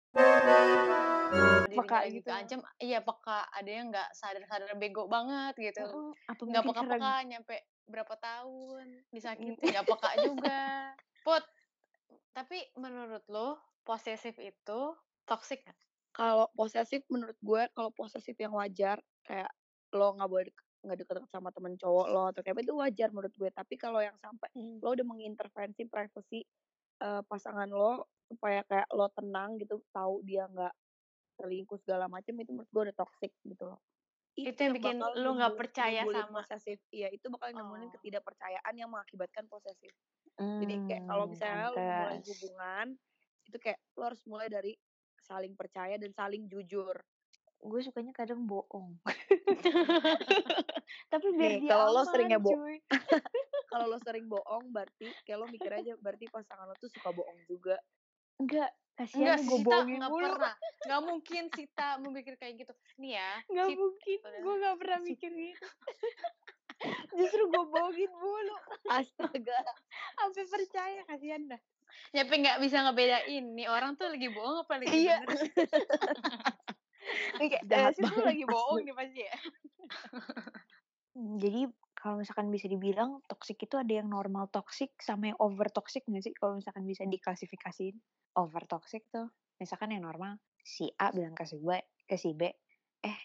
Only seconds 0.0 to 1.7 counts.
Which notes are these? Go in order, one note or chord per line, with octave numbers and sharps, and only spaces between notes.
B3 C4 C5 C#5 D#5 A5
B3 F#4 B4 D#5 A5 B5
E4
F#2 G3 C#5 F6